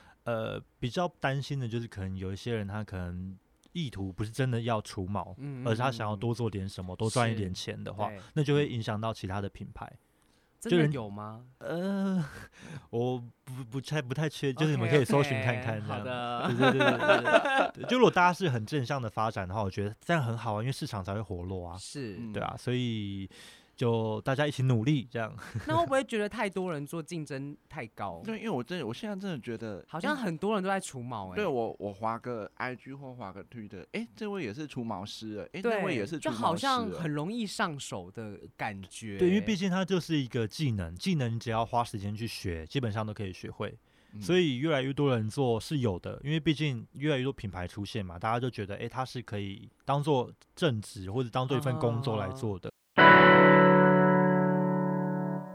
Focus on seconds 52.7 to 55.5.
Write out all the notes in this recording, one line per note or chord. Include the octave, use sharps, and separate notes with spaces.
D3 F#3 E4 B4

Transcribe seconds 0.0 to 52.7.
呃，比较担心的就是可能有一些人他可能意图不是真的要除毛，嗯嗯嗯，而是他想要多做点什么，多赚一点钱的话，那就会影响到其他的品牌。真的有吗？呃，我不不太不太确，就是你们可以搜寻看看。好的，对对对对对，对。就如果大家是很正向的发展的话，我觉得这样很好啊，因为市场才会活络啊。是，对啊，所以。就大家一起努力，这样。那会不会觉得太多人做竞争太高？对，因为我真的，我现在真的觉得，好像很多人都在除毛哎。对我，我划个 IG 或划个 Twitter，哎，这位也是除毛师哎，那位也是除毛师，就好像很容易上手的感觉。对，因为毕竟它就是一个技能，技能只要花时间去学，基本上都可以学会。所以越来越多人做是有的，因为毕竟越来越多品牌出现嘛，大家就觉得，哎、欸，它是可以当做正职或者当做一份工作来做的。